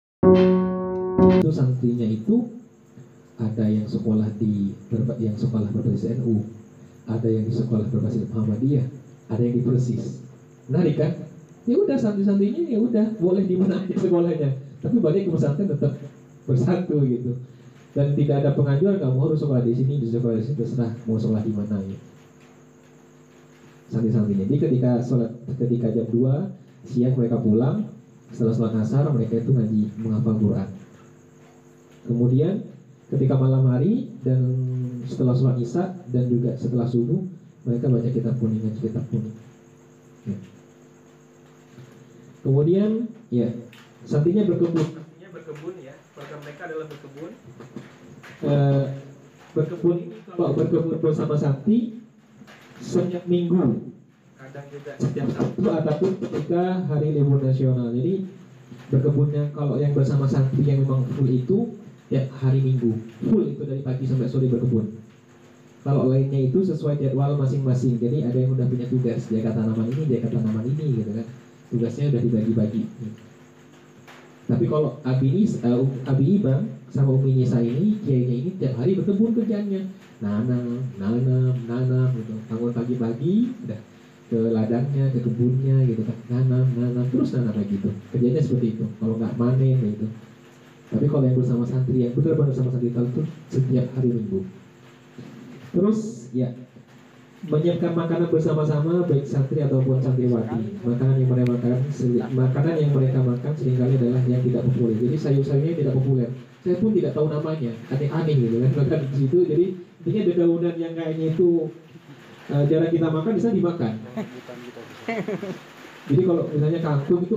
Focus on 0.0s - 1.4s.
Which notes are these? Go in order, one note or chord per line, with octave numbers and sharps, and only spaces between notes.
F#3
F#3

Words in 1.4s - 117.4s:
itu santrinya itu ada yang sekolah di yang sekolah berbasis NU, ada yang di sekolah berbasis Muhammadiyah, ada yang di Persis. Menarik kan? ya udah santri-santrinya ya udah boleh di mana aja sekolahnya. Tapi ke pesantren tetap bersatu gitu. Dan tidak ada pengajuan kamu harus sekolah di sini di sekolah di sini terserah mau sekolah di mana ya. Santri-santrinya. Jadi ketika sholat ketika jam 2 siang mereka pulang setelah sholat asar mereka itu ngaji menghafal Quran. Kemudian ketika malam hari dan setelah sholat isya dan juga setelah subuh mereka baca kitab kuning ngaji kitab kuning Ya. Kemudian ya santrinya berkebun. Santrinya berkebun ya. Program mereka adalah berkebun. Eh, berkebun ini kalau berkebun bersama santri setiap minggu kadang juga setiap Sabtu ataupun ketika hari libur nasional. Jadi berkebunnya kalau yang bersama santri yang memang full itu ya hari minggu full itu dari pagi sampai sore berkebun. Kalau lainnya itu sesuai jadwal masing-masing. Jadi ada yang udah punya tugas kata tanaman ini, kata tanaman ini gitu kan. Tugasnya udah dibagi-bagi. Tapi kalau Abi, uh, Abi Ibang sama Umi Nisa ini, kiainya ini tiap hari berkebun kerjanya. Nanam, nanam, nanam gitu. Bangun pagi-pagi, udah ke ladangnya, ke kebunnya gitu kan. Nanam, nanam, terus nanam kayak gitu. Kerjanya seperti itu. Kalau nggak panen gitu. Tapi kalau yang bersama santri, yang benar-benar sama santri itu setiap hari minggu. Terus ya menyiapkan makanan bersama-sama baik santri ataupun santriwati. Makanan yang mereka makan, makanan yang mereka makan sering kali adalah yang tidak populer. Jadi sayur-sayurnya tidak populer. Saya pun tidak tahu namanya, aneh-aneh gitu kan makan di situ. Jadi intinya ada daunan yang kayaknya itu uh, jarang kita makan bisa dimakan. Jadi kalau misalnya kangkung itu